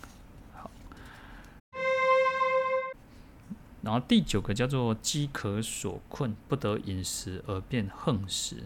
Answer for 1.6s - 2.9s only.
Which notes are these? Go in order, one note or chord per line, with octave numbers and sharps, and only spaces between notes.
C5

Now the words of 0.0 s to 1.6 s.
好，